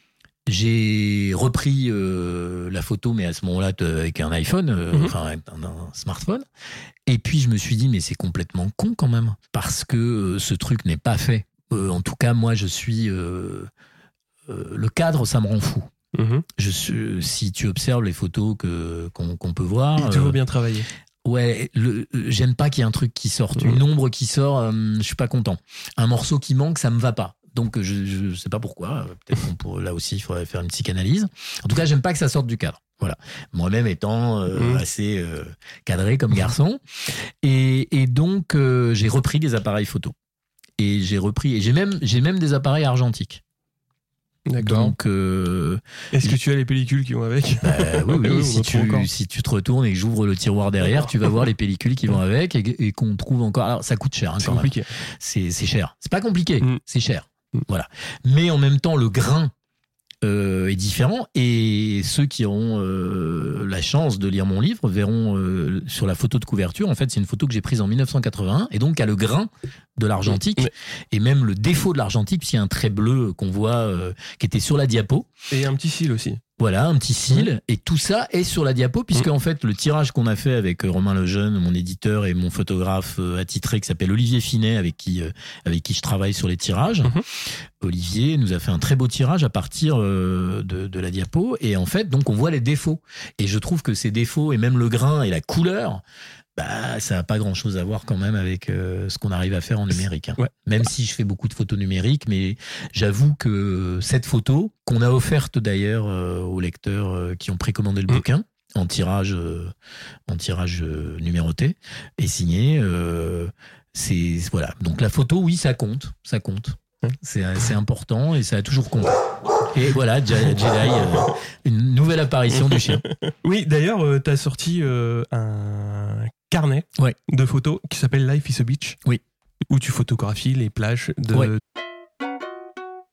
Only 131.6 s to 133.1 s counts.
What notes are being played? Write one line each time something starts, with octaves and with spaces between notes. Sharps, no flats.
F4 D#5 E5
C#4 B4 F#5 A#5
F4 F#4 D#5
F#4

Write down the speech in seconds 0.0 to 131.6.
j'ai repris euh, la photo, mais à ce moment-là avec un iPhone, euh, Mhm. enfin un, un smartphone. Et puis je me suis dit, mais c'est complètement con quand même, parce que euh, ce truc n'est pas fait. En tout cas, moi, je suis le cadre, ça me rend fou. Mhm. Je suis, si tu observes les photos que qu'on peut voir, Il toujours bien travaillé. Ouais, j'aime pas qu'il y ait un truc qui sorte, Mhm. une ombre qui sort, je suis pas content. Un morceau qui manque, ça me va pas. Donc je, je sais pas pourquoi. Peut-être qu'on là aussi, il faudrait faire une psychanalyse. En tout cas, j'aime pas que ça sorte du cadre. Voilà. Moi-même étant euh, Mhm. assez euh, cadré comme garçon, et, et donc euh, j'ai repris des appareils photo. Et j'ai repris, et j'ai même j'ai même des appareils argentiques. D'accord. Donc euh, Est-ce que tu as les pellicules qui vont avec? Bah, oui, oui, si, tu, si tu te retournes et que j'ouvre le tiroir derrière, tu vas voir les pellicules qui vont avec et, et qu'on trouve encore. Alors, ça coûte cher, hein, C'est compliqué. C'est c'est cher. C'est pas compliqué, Mm. c'est cher. Voilà. Mais en même temps, le grain euh, est différent et ceux qui auront euh, la chance de lire mon livre verront euh, sur la photo de couverture. En fait, c'est une photo que j'ai prise en 1981 et donc a le grain de l'argentique et même le défaut de l'argentique puisqu'il y a un trait bleu qu'on voit qui était sur la diapo. Et un petit cil aussi. Voilà, un petit cil. Et tout ça est sur la diapo, puisque en fait, le tirage qu'on a fait avec euh, Romain Lejeune, mon éditeur et mon photographe euh, attitré qui s'appelle Olivier Finet, avec qui, euh, avec qui je travaille sur les tirages. Mhm. Olivier nous a fait un très beau tirage à partir euh, de, de la diapo. Et en fait, donc, on voit les défauts. Et je trouve que ces défauts, et même le grain et la couleur, bah, ça n'a pas grand chose à voir quand même avec euh, ce qu'on arrive à faire en numérique. hein. Ouais. Même si je fais beaucoup de photos numériques, mais j'avoue que cette photo, qu'on a offerte d'ailleurs euh, aux lecteurs euh, qui ont précommandé le Mm. bouquin, en tirage, euh, en tirage euh, numéroté et signé, euh, c'est voilà. Donc la photo, oui, ça compte, ça compte. Ouais. C'est c'est important et ça a toujours compté. Et voilà, Je- Jedi, euh, une nouvelle apparition du chien. Oui, d'ailleurs, euh, t'as sorti euh, un carnet Ouais. de photos qui s'appelle Life is a Beach. Oui. Où tu photographies les plages de Ouais.